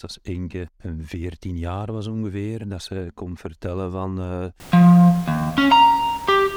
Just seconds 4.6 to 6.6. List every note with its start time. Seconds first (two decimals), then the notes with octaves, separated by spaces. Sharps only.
4.73 F3
5.28 D#2
5.58 C#4
5.72 A#5
6.28 G4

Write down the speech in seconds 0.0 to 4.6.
als Inke een 14 jaar was ongeveer. Dat ze komt vertellen van...